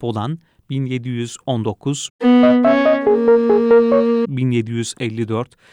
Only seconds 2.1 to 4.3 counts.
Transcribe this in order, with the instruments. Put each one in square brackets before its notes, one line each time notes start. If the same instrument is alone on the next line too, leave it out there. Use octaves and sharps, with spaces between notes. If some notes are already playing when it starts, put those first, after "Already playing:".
[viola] B3
[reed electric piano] D#5
[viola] C#4 [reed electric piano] E5
[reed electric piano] D#5
[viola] A#3 [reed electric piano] G#4
[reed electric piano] A#4
G#4
A#4
C#5